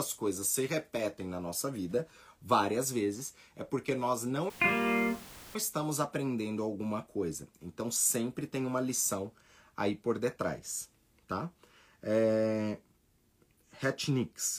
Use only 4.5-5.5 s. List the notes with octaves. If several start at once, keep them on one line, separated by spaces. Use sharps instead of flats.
G3 A#3 F4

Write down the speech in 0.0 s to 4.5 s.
as coisas se repetem na nossa vida várias vezes, é porque nós não